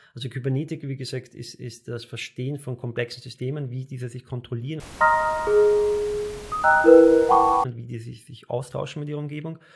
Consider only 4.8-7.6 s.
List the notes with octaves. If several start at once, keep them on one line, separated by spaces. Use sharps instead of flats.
D#5 A#5 C6 D#6 F6 A#6
G#4
D#6
D#5 G5 A#5 E6 F#6
E4 A#4 B4
F#5 G5 A5 B5 C#6 D6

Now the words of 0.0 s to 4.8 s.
Also Kybernetik, wie gesagt, ist, ist das Verstehen von komplexen Systemen, wie diese sich kontrollieren